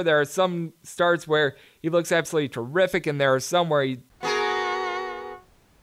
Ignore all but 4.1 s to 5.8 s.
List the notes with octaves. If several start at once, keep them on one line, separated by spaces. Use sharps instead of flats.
B3 F#4 G#4 A#4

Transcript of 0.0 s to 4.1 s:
There are some starts where he looks absolutely terrific, and there are some where he